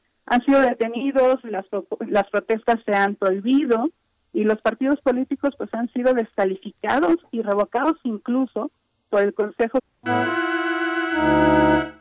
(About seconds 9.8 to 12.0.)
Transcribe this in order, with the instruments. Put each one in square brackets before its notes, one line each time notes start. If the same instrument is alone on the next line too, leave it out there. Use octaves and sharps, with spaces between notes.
[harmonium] A2 B3 [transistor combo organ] E4 F#5
[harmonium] F4
D2 D#4